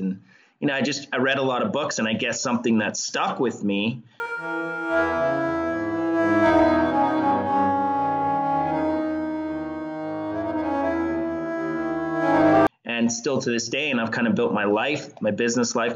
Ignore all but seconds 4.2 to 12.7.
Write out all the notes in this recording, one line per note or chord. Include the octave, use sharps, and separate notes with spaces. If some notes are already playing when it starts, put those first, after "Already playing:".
Already playing: A#4
E3
E3
E2 E4
C#3
E2
G#2
E3
G#2
E2 D#4
B2
D#4
B2 C#4
D#4
G2 C#4
G2 C#4
G2
D#3
D#3
E2
C#4
E2 D#4
E2
E2
D#3
D#3
G#2
E2
E4
D#4
E2
D#4
C#4
E2
E4
D#2
D#2
D#2
D#3
D#3
C#4
G#2
D#4
E4
G4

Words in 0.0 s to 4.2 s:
And, you know, I just, I read a lot of books and I guess something that stuck with me